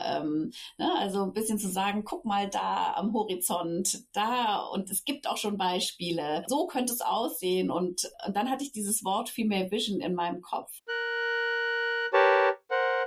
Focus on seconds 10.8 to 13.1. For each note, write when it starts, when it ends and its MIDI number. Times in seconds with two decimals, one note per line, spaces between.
10.88 12.06 70
10.88 12.06 90
12.13 12.49 67
12.13 12.49 70
12.13 12.49 71
12.13 12.49 73
12.13 12.49 81
12.71 13.03 70
12.71 13.03 72
12.71 13.03 78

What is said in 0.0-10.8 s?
Ähm, ne? Also ein bisschen zu sagen, guck mal da am Horizont, da und es gibt auch schon Beispiele. So könnte es aussehen. Und, und dann hatte ich dieses Wort Female Vision in meinem Kopf.